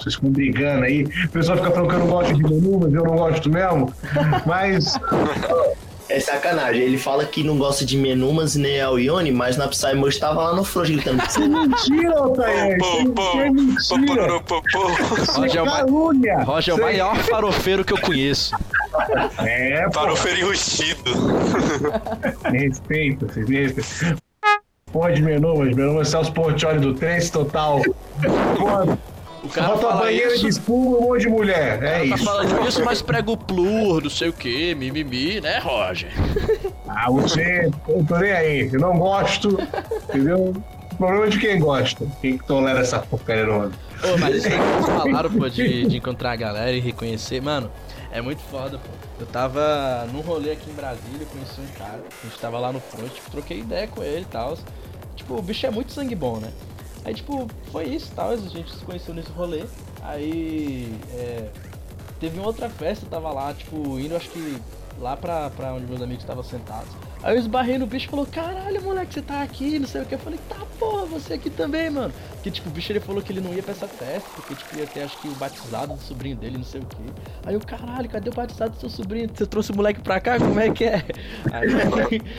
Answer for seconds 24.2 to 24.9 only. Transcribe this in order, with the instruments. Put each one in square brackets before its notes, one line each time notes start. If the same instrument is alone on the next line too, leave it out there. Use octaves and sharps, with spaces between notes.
[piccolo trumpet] G#4